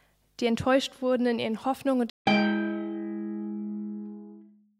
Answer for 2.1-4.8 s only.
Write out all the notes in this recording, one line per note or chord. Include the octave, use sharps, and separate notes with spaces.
G#3 E4 D#5 G5